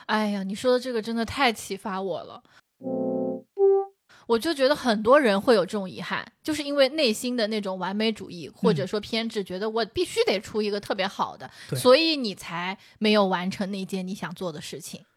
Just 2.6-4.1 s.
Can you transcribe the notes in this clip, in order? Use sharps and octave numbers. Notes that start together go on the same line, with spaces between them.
B2 F#3 A3 C4
G4